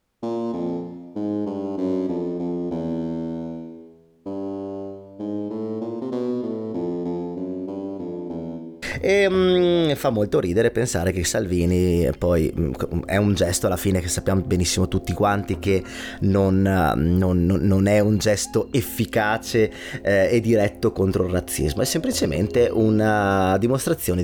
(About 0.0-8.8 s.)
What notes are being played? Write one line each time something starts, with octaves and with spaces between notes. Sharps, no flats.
A#2
F2
G#2
G2
F#2
F2
F2
E2
G2
G#2
A2
A#2
C3
B2
A2
F2
F2
F#2
G2
F2
E2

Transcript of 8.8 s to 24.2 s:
E mm, fa molto ridere pensare che Salvini poi mm, è un gesto alla fine che sappiamo benissimo tutti quanti che non, non, non è un gesto efficace eh, e diretto contro il razzismo, è semplicemente una dimostrazione